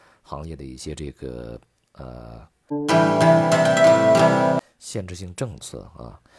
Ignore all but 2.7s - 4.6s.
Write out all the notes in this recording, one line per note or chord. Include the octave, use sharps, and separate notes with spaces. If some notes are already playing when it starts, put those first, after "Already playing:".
Already playing: D3
A2 E3 G3 G5
C3 E3 G3
C3 G3 E5
G5
E5
A2 G3
C3 E3 G3